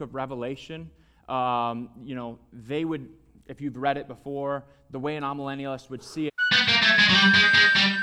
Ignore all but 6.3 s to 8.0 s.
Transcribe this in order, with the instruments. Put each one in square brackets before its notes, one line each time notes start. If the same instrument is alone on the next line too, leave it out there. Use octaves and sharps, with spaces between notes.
[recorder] F#6
[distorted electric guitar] B3 [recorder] G6
[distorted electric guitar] A#3
[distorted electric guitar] A3 [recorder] G#6
[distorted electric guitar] G#3
F#3
[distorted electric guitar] G3 [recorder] G6
[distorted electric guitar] G#3
G#3
G3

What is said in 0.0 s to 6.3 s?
of Revelation, um, you know, they would, if you've read it before, the way an amillennialist would see